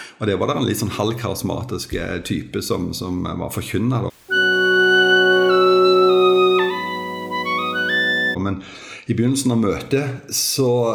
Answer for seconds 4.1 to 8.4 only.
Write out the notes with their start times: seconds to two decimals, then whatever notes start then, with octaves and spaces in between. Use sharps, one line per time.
4.30 B2 F#3 C#4 F#4 F#6
5.50 E6
6.09 D#6
6.59 A5
6.69 G#2 F#3 B3 D#4 B5
7.30 B5
7.45 C#6
7.58 D#6
7.74 F#6
7.89 A6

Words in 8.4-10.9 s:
Men i begynnelsen av møtet så,